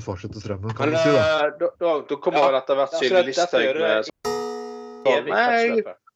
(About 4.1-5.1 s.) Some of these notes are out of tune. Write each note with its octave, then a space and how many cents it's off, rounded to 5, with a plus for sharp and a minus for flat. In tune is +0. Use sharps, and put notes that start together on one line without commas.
B3 -35 G#4 +30 A#5 +0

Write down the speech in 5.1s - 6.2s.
sånn Nei,